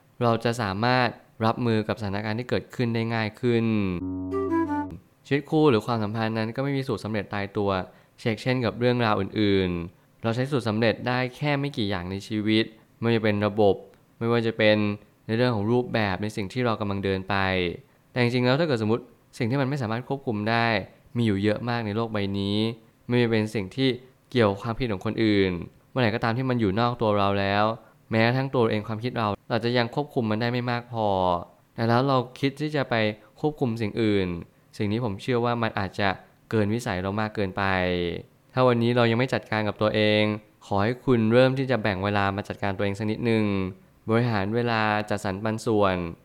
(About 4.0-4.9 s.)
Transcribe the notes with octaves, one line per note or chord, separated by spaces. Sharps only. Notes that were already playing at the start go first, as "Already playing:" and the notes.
Already playing: F#2
G4
E4
D4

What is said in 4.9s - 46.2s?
ชีวิตคู่หรือความสัมพันธ์นั้นก็ไม่มีสูตรสำเร็จตายตัวเช่นเช่นกับเรื่องราวอื่นๆ เราใช้สูตรสำเร็จได้แค่ไม่กี่อย่างในชีวิตไม่ว่าจะเป็นระบบไม่ว่าจะเป็นในเรื่องของรูปแบบในสิ่งที่เรากำลังเดินไปแต่จริงๆแล้วถ้าเกิดสมมติสิ่งที่มันไม่สามารถควบคุมได้มีอยู่เยอะมากในโลกใบนี้ไม่ว่าจะเป็นสิ่งที่เกี่ยวความคิดของคนอื่นเมื่อไหร่ก็ตามที่มันอยู่นอกตัวเราแล้วแม้กระทั่งตัวเองความคิดเรา เราจะยังควบคุมมันได้ไม่มากพอแต่แล้วเราคิดที่จะไปควบคุมสิ่งอื่นสิ่งนี้ผมเชื่อว่ามันอาจจะเกินวิสัยเรามากเกินไปถ้าวันนี้เรายังไม่จัดการกับตัวเองขอให้คุณเริ่มที่จะแบ่งเวลามาจัดการตัวเองสักนิดหนึ่งบริหารเวลาจัดสรรปันส่วน